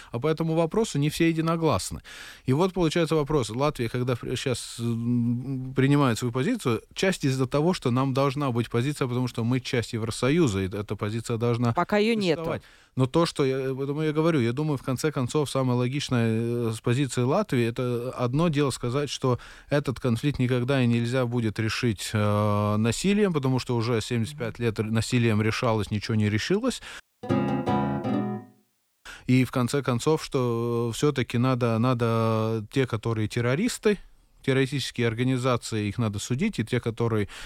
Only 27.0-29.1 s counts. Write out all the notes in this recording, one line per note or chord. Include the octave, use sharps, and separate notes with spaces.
B3
E2 C#3 F3 G#3 C4
C4
E2 C#3 F3 G#3 B3
B2 G#3 C4 D4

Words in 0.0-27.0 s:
а по этому вопросу не все единогласны. И вот получается вопрос. Латвия, когда сейчас принимает свою позицию. Часть из-за того, что нам должна быть позиция, потому что мы часть Евросоюза, и эта позиция должна Пока ее нету. Но то, что я, поэтому я говорю, я думаю, в конце концов, самое логичное э, с позиции Латвии, это одно дело сказать, что этот конфликт никогда и нельзя будет решить э, насилием, потому что уже 75 лет насилием решалось, ничего не решилось,